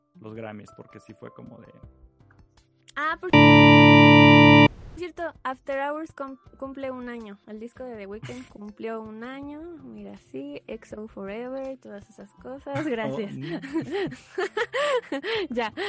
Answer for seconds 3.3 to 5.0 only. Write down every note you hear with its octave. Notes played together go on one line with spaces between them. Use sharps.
A2 D3 D4 A#5 B5 D6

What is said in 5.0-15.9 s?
cierto, After Hours cum- cumple un año. El disco de The Weeknd cumplió un año. Mira, sí, EXO Forever, todas esas cosas. Gracias. Oh, mm. ya,